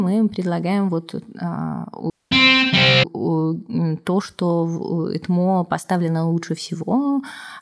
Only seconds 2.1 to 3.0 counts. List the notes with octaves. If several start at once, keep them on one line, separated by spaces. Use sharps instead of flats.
C4
G3 C4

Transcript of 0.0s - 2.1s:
Мы им предлагаем вот